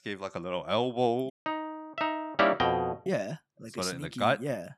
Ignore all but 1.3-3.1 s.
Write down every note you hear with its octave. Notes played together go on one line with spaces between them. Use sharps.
D#4
D#4 E5
G3 A#3 C#4 D#4 E4 G4
F2 B2 D#5 G5